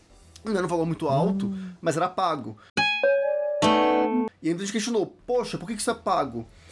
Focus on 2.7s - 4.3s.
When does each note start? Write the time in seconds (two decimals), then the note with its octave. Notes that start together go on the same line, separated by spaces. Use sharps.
2.77 G#5
3.03 C#5
3.23 D5
3.62 A3 B3 C#4 D#4
4.11 B3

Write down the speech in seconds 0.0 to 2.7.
Não era um valor muito alto, mas era pago.